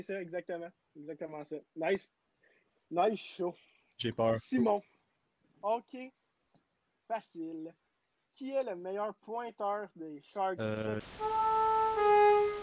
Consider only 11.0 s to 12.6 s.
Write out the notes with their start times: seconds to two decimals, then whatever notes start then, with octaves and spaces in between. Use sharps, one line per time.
11.20 A4
11.96 G#4